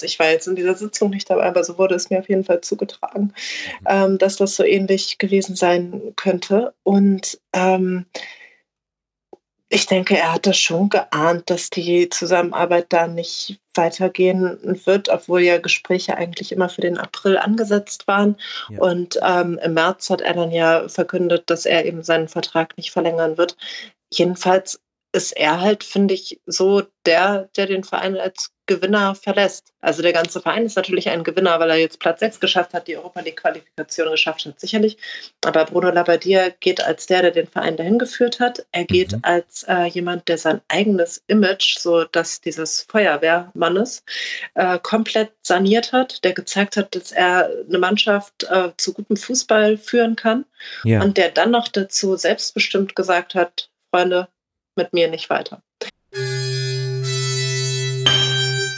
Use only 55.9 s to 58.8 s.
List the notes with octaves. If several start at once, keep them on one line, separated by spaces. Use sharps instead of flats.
C3 D4 G#5
A4 B4 E5
G5 G7